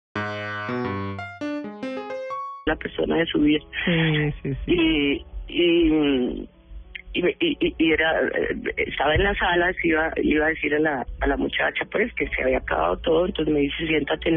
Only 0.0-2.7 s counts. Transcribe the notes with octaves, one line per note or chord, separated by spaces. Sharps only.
G#2
B2
G2
F5
D4
G#3
C4
G#4
C5
C#6